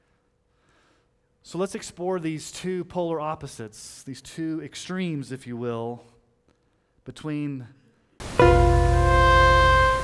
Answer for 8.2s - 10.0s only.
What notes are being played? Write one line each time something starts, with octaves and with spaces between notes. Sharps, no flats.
A1 E2 B2 F4 B4
C5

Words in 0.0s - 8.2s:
So let's explore these two polar opposites, these two extremes, if you will, between